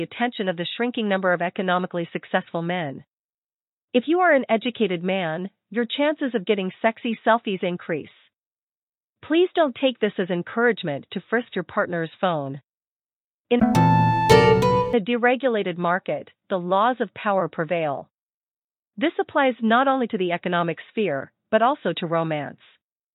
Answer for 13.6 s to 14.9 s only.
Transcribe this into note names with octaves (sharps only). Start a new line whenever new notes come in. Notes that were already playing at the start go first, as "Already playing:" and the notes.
A3 B3
E2 A#2 E3 C4 A5
D#1 C3 F#3 A4 A#4 D5
B4